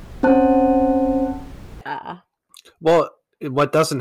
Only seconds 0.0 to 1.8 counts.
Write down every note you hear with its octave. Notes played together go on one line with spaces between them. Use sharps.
C4 C#4 C5 A5 F#6